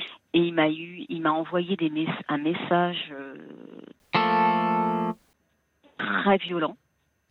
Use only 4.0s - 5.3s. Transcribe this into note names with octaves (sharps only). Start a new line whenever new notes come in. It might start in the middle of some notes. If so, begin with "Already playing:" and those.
F3 A3 A#3 A4